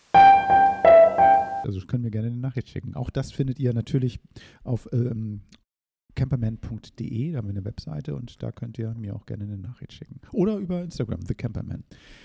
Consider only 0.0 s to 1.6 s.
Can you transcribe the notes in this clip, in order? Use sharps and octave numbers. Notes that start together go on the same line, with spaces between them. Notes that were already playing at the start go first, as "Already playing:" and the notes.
G5
G5
E5
G5